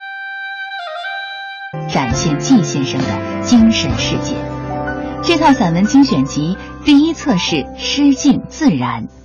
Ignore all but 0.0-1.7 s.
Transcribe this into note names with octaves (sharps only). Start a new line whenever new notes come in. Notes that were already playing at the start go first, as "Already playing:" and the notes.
Already playing: G5
G5
F5
D#5
F5
G5